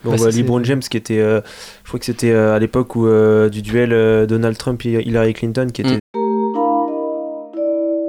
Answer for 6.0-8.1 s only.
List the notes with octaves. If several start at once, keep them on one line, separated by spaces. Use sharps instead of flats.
A3 G4 A#4 A#5
D4 E4 A#4 F5 B5
D#5
E4 D5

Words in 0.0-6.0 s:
Bon, Bah, bah, LeBron James qui était, euh, je crois que c'était euh, à l'époque où euh, du duel euh, Donald Trump et Hillary Clinton qui était Mm.